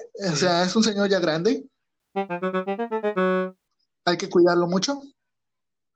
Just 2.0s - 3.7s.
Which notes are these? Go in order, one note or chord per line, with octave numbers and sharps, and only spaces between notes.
G3
F3
F#3
F#3
G3
A#3
A3
G#3
F#3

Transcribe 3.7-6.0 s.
hay que cuidarlo mucho,